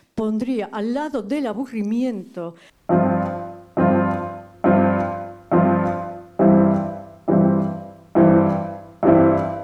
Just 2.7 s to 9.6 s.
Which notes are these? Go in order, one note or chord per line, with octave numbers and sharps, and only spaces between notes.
G2 F3 C4 F4
G2 F3 C4 F4
G2 F3 C4 F4
G2 F3 C4 F4
G2 E3 G3 C4 E4
G2 E3 G3 C4 E4
G2 E3 G3 C4 E4
G2 E3 G3 C4 E4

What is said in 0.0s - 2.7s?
pondría al lado del aburrimiento,